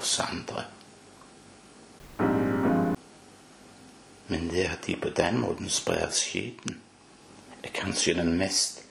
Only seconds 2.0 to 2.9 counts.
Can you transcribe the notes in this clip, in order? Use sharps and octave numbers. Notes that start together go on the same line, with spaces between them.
A#1 G#2 G3 C4
G#1 G2 F3 G#3 C4